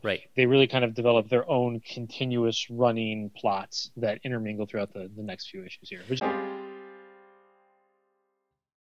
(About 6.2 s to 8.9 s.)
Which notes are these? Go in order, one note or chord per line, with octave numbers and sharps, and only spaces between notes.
G3 G#3 C4 F4 G4 G#4